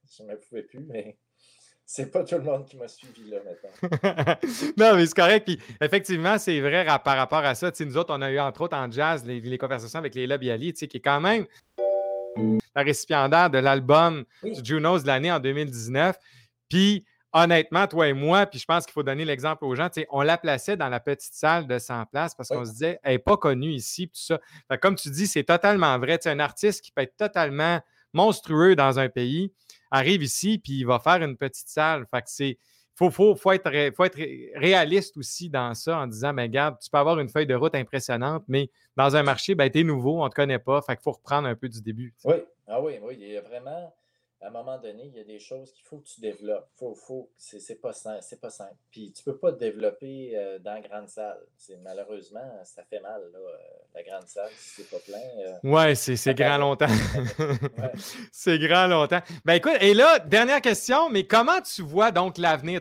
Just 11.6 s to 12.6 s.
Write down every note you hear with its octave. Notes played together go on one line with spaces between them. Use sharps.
F#4 B4 D5 G5
A#2 A3 A#3 E4 A4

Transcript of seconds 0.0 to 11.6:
Je ne me pouvais plus, mais c'est pas tout le monde qui m'a suivi là maintenant. non, mais c'est correct. Puis effectivement, c'est vrai par rapport à ça. nous autres, on a eu entre autres en jazz les, conversations avec Leila Bialy, qui est quand même